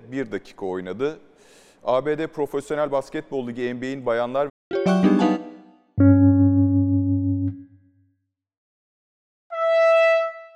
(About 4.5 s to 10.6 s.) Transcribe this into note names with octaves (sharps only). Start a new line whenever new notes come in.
F4 G4 C#5
F#3 D5 E5 G5 C#6 F#6
G3 B3 D4 D#4 G4 G#4
D#4 B4 F5 F#5 G#5 A5
G2 C#4
E5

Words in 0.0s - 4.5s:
bir dakika oynadı. ABD Profesyonel Basketbol Ligi NBA'in bayanlar